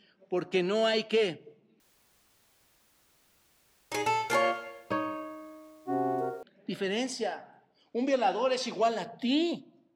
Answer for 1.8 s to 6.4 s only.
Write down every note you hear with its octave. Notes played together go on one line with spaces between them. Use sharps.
D#4 G#4
A4
A#3 F4 A4 C#5
D#4 C#5
C3 C#4 F#4
A#4